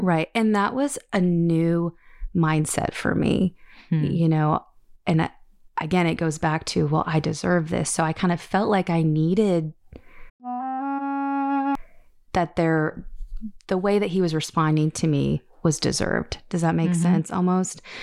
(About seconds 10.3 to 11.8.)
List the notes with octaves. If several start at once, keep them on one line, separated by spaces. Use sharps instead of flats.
B3
C4
C#4
C#4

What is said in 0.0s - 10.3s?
Right. And that was a new mindset for me, Hmm. you know, and I- again, it goes back to, well, I deserve this. So I kind of felt like I needed